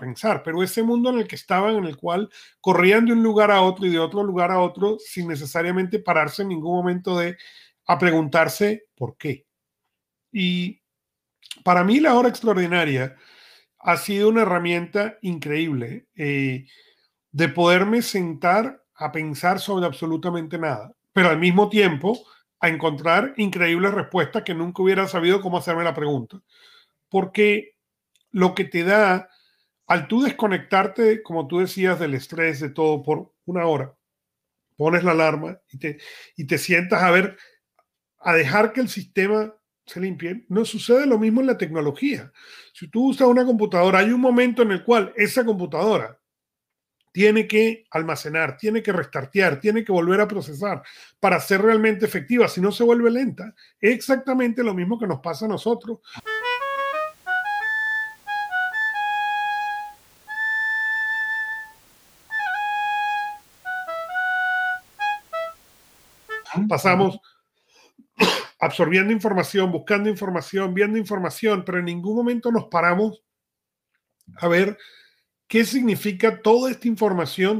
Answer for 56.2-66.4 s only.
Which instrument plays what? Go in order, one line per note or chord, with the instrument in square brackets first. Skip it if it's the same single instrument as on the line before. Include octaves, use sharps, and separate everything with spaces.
[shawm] A4
B4
C#5
C#5
D#5
F#5
G#5
A5
G#5
F#5
A5
G#5
A5
A5
G#5
F#5
G#5
F#5
E5
F#5
G#5
E5
A4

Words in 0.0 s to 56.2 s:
pensar, pero ese mundo en el que estaban, en el cual corrían de un lugar a otro y de otro lugar a otro sin necesariamente pararse en ningún momento de a preguntarse por qué. Y para mí la hora extraordinaria ha sido una herramienta increíble eh, de poderme sentar a pensar sobre absolutamente nada, pero al mismo tiempo a encontrar increíbles respuestas que nunca hubiera sabido cómo hacerme la pregunta. Porque lo que te da, al tú desconectarte, como tú decías, del estrés, de todo, por una hora, pones la alarma y te, y te sientas a ver a dejar que el sistema se limpie. No sucede lo mismo en la tecnología. Si tú usas una computadora, hay un momento en el cual esa computadora tiene que almacenar, tiene que restartear, tiene que volver a procesar para ser realmente efectiva, si no se vuelve lenta. Es exactamente lo mismo que nos pasa a nosotros.